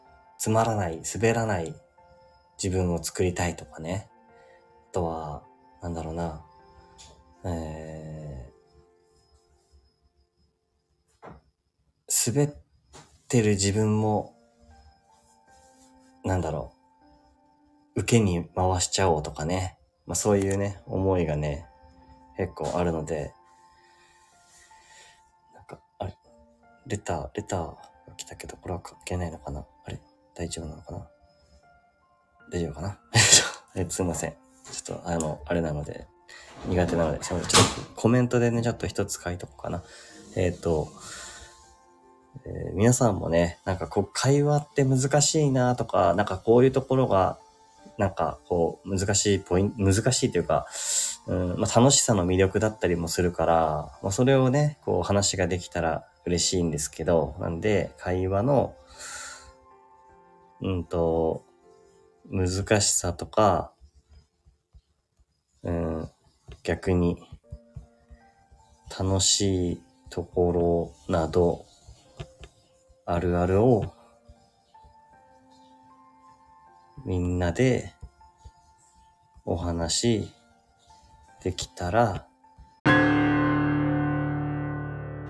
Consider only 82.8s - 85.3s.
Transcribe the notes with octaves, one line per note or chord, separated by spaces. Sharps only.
D1 D3 C5 G#6